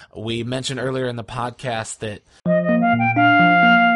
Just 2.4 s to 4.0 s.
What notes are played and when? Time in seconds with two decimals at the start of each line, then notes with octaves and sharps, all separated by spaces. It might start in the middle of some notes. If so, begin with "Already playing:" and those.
2.46 F3 D#5
2.63 D#5
2.69 A#3
2.81 F5
2.93 A#2
2.99 G5
3.16 D4 F5
3.39 F3
3.63 A#3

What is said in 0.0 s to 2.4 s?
We mentioned earlier in the podcast that